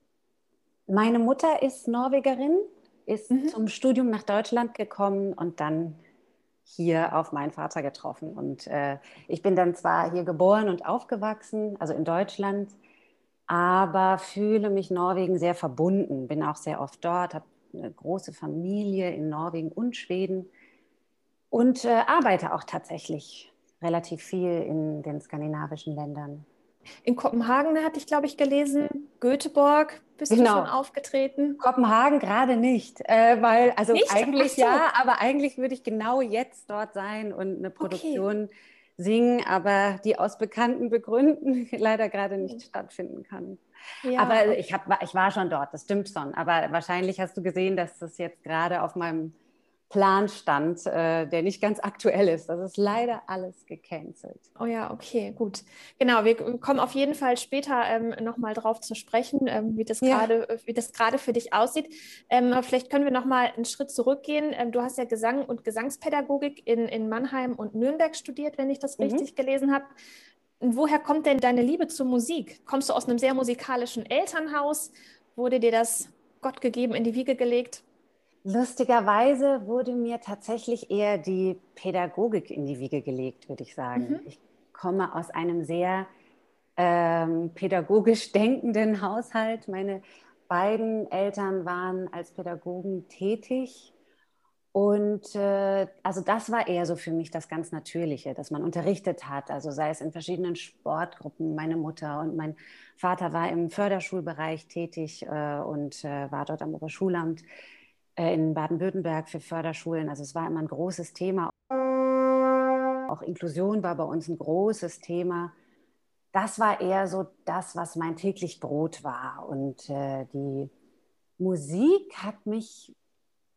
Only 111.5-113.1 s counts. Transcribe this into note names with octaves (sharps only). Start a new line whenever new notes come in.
C4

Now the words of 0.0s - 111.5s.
Meine Mutter ist Norwegerin ist mhm. zum Studium nach Deutschland gekommen und dann hier auf meinen Vater getroffen. Und äh, ich bin dann zwar hier geboren und aufgewachsen, also in Deutschland, aber fühle mich Norwegen sehr verbunden, bin auch sehr oft dort, habe eine große Familie in Norwegen und Schweden und äh, arbeite auch tatsächlich relativ viel in den skandinavischen Ländern. In Kopenhagen hatte ich, glaube ich, gelesen, Göteborg bist genau. du schon aufgetreten. Kopenhagen gerade nicht, äh, weil, also nicht? eigentlich so. ja, aber eigentlich würde ich genau jetzt dort sein und eine Produktion okay. singen, aber die aus bekannten Begründen leider gerade nicht stattfinden kann. Ja. Aber ich, hab, ich war schon dort, das stimmt schon. Aber wahrscheinlich hast du gesehen, dass das jetzt gerade auf meinem Plan stand, äh, der nicht ganz aktuell ist. Das ist leider alles gecancelt. Oh ja, okay, gut. Genau, wir kommen auf jeden Fall später ähm, nochmal drauf zu sprechen, ähm, wie das gerade, wie das gerade für dich aussieht. Ähm, vielleicht können wir nochmal einen Schritt zurückgehen. Ähm, du hast ja Gesang und Gesangspädagogik in, in Mannheim und Nürnberg studiert, wenn ich das mhm. richtig gelesen habe. Woher kommt denn deine Liebe zur Musik? Kommst du aus einem sehr musikalischen Elternhaus? Wurde dir das Gott gegeben in die Wiege gelegt? Lustigerweise wurde mir tatsächlich eher die Pädagogik in die Wiege gelegt, würde ich sagen. Mhm. Ich komme aus einem sehr ähm, pädagogisch denkenden Haushalt. Meine beiden Eltern waren als Pädagogen tätig. Und äh, also das war eher so für mich das ganz Natürliche, dass man unterrichtet hat, also sei es in verschiedenen Sportgruppen. Meine Mutter und mein Vater war im Förderschulbereich tätig äh, und äh, war dort am Oberschulamt. Äh, in Baden-Württemberg für Förderschulen. Also es war immer ein großes Thema.